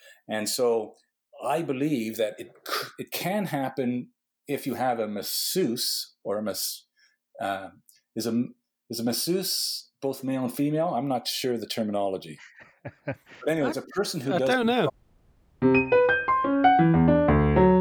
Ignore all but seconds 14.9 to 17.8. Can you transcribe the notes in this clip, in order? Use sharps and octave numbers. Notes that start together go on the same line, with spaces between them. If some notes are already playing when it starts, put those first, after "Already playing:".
C3
D#7
B4
G6
C6
C#4
F#5
E3
E2
D4
D2
F#3